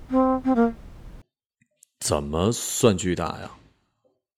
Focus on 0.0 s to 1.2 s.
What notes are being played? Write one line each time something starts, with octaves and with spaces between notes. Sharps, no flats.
C4
C4
A#3